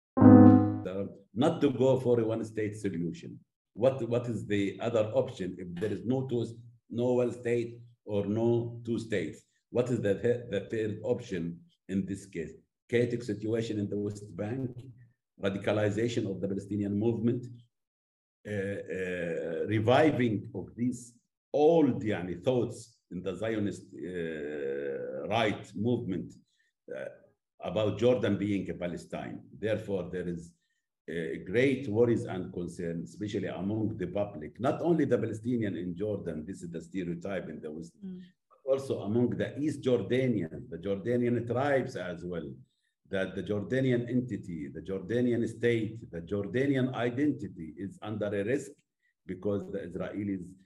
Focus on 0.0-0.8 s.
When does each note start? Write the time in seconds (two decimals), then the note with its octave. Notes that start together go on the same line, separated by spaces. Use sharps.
0.17 C4
0.21 G#2
0.25 B3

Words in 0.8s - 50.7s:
uh, not to go for a one-state solution. What, what is the other option if there is no two, no one state or no two states? What is the, the third option in this case? Chaotic situation in the West Bank, radicalization of the Palestinian movement, uh, uh, reviving of these old yani, thoughts in the Zionist uh, right movement uh, about Jordan being a Palestine. Therefore, there is a great worries and concerns, especially among the public, not only the Palestinian in Jordan, this is the stereotype in the West, mm. but also among the East Jordanian, the Jordanian tribes as well, that the Jordanian entity, the Jordanian state, the Jordanian identity is under a risk because the Israelis